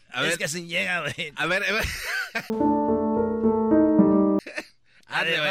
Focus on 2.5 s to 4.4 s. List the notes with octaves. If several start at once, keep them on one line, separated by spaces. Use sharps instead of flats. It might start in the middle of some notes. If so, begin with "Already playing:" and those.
Already playing: A3
D4
A3
A#4
A3
D#4
G3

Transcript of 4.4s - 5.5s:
A ver, Ande, güey.